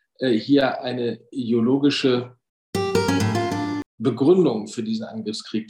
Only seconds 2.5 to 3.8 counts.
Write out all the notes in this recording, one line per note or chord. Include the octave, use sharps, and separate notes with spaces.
G4
A#4
C#4
A2
F4
D4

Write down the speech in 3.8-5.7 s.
Begründung für diesen Angriffskrieg